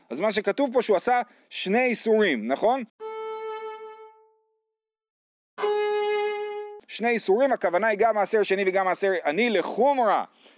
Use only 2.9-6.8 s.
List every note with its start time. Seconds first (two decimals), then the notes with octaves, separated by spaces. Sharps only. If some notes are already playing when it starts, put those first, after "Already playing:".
3.01 A4
5.58 G#4